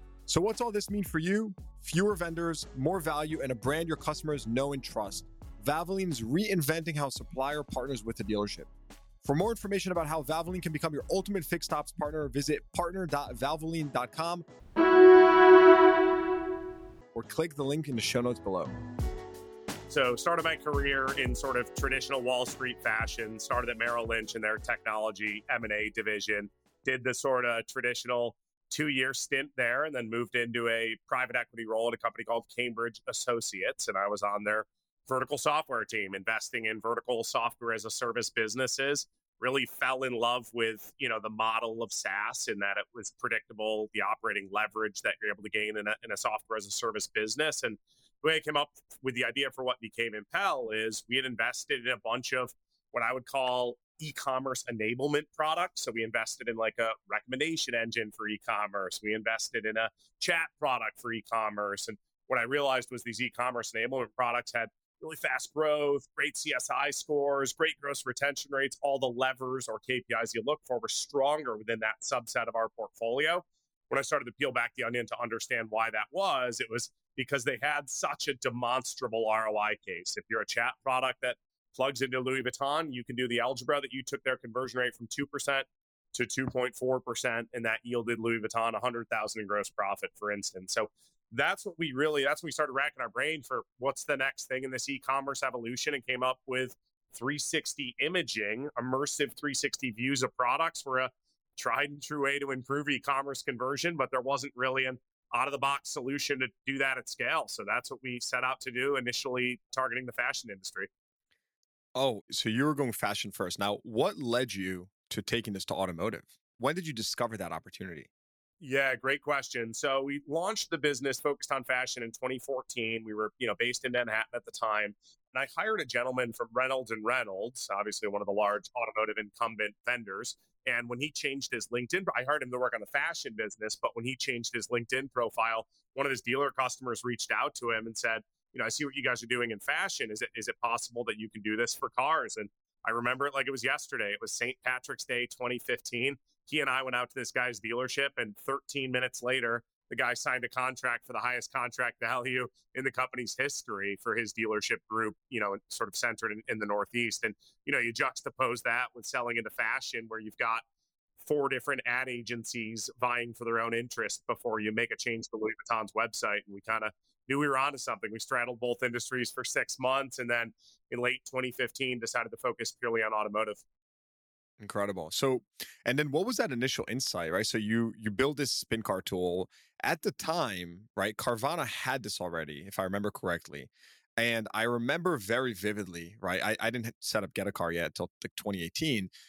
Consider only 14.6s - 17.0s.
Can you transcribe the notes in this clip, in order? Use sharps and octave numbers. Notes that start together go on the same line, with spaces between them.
E4 F#4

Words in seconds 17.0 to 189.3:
or click the link in the show notes below. So started my career in sort of traditional Wall Street fashion. Started at Merrill Lynch in their technology M and A division. Did the sort of traditional two year stint there, and then moved into a private equity role at a company called Cambridge Associates, and I was on their vertical software team, investing in vertical software as a service businesses. Really fell in love with you know the model of SaaS in that it was predictable, the operating leverage that you're able to gain in a, in a software as a service business, and the way I came up with the idea for what became Impel is we had invested in a bunch of what I would call e-commerce enablement products. So we invested in like a recommendation engine for e-commerce. We invested in a chat product for e-commerce. And what I realized was these e-commerce enablement products had really fast growth, great CSI scores, great gross retention rates, all the levers or KPIs you look for were stronger within that subset of our portfolio. When I started to peel back the onion to understand why that was, it was because they had such a demonstrable ROI case. If you're a chat product that plugs into Louis Vuitton, you can do the algebra that you took their conversion rate from 2% to 2.4%, and that yielded Louis Vuitton 100,000 in gross profit, for instance. So that's what we really, that's when we started racking our brain for what's the next thing in this e-commerce evolution and came up with 360 imaging, immersive 360 views of products were a tried and true way to improve e-commerce conversion, but there wasn't really an out of the box solution to do that at scale. So that's what we set out to do initially, targeting the fashion industry. Oh, so you were going fashion first. Now, what led you to taking this to automotive? When did you discover that opportunity? Yeah, great question. So we launched the business focused on fashion in 2014. We were, you know, based in Manhattan at the time. And I hired a gentleman from Reynolds and Reynolds, obviously one of the large automotive incumbent vendors. And when he changed his LinkedIn, I hired him to work on the fashion business. But when he changed his LinkedIn profile, one of his dealer customers reached out to him and said, "You know, I see what you guys are doing in fashion. Is it is it possible that you can do this for cars?" And I remember it like it was yesterday. It was St. Patrick's Day 2015 he and I went out to this guy's dealership, and 13 minutes later, the guy signed a contract for the highest contract value in the company's history for his dealership group, you know, sort of centered in, in the Northeast. And, you know, you juxtapose that with selling into fashion where you've got four different ad agencies vying for their own interest before you make a change to Louis Vuitton's website. And we kind of knew we were onto something. We straddled both industries for six months and then in late 2015 decided to focus purely on automotive. Incredible. So, and then what was that initial insight, right? So you you build this spin car tool at the time, right? Carvana had this already, if I remember correctly. And I remember very vividly, right? I, I didn't set up Get a Car yet until like 2018,